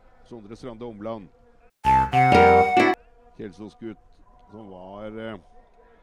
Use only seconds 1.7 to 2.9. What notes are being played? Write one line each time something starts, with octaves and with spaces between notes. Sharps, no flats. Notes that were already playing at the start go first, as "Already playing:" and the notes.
C2 A5
C3 F#5
F2 G3 A#4
D4 E4 F#4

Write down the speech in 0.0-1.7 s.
Sondre Strande Omland.